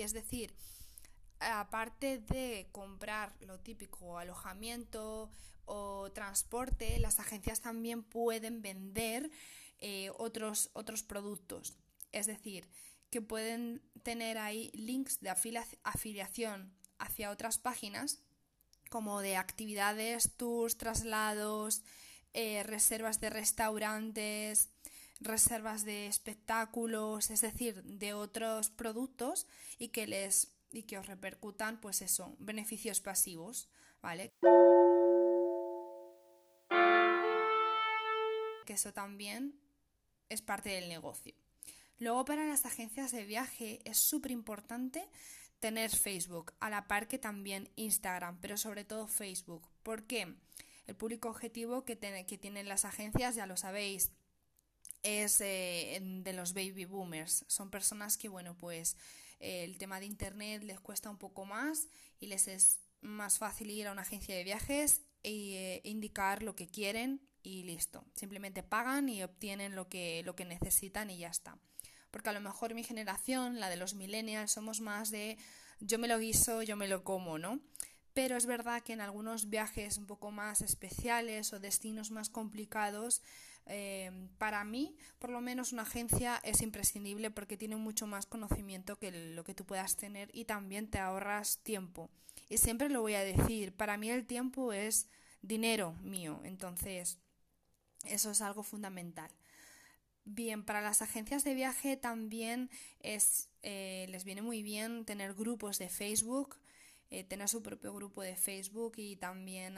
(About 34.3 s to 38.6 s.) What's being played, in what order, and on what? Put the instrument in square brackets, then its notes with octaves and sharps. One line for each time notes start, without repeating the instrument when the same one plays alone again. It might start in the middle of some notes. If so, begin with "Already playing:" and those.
[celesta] F4 C#5 E5 A5
[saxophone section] G3 A3 F4
A4